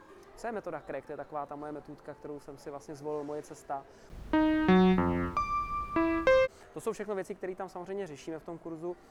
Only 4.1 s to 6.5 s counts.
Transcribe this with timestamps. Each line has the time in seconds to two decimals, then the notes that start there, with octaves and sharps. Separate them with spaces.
4.33 D#4
4.68 F#3
4.98 F2
5.37 D6
5.96 E4
6.27 C5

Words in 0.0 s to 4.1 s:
Co je metoda CREC? To je taková ta moje metodka, kterou jsem si vlastně zvolil, moje cesta.